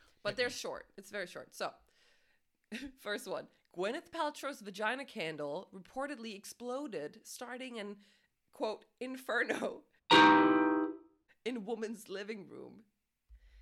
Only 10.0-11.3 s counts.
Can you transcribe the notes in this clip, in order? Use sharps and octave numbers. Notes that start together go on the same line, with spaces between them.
D#4 E4 G4 B4 A#5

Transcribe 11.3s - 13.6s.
in woman's living room.